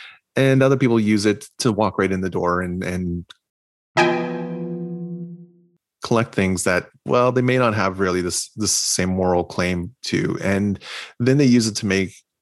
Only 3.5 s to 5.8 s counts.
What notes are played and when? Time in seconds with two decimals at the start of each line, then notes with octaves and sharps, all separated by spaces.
3.97 E3 F3 B3 F4 F#4 D#5 G5 G#5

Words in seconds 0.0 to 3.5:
And other people use it to walk right in the door and and